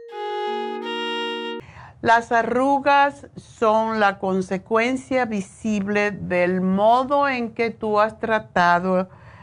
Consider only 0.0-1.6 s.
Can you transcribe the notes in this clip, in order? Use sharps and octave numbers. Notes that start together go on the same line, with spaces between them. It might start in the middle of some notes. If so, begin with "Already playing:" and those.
Already playing: A#4
F#4 G#4
F#4
A#3
D#4
D#4 A#4
A#3
D#4
A#3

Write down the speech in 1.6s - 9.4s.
Las arrugas son la consecuencia visible del modo en que tú has tratado